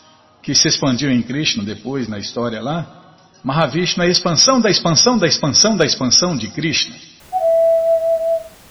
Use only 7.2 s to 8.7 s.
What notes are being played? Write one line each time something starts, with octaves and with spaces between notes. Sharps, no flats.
F#5
E5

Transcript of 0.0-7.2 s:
que se expandiu em Krishna depois na história lá, Mahavishnu é a expansão da expansão da expansão da expansão de Krishna.